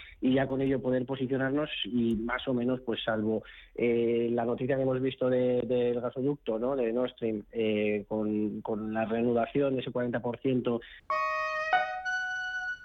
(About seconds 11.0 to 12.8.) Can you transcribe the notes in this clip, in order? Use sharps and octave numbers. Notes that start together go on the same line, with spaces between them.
D#5 C#6
F#5
F#6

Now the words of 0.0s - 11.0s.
y ya con ello poder posicionarnos y más o menos, pues salvo la noticia que hemos visto del gasoducto, ¿no? De Nord Stream, con, con la reanudación de ese 40%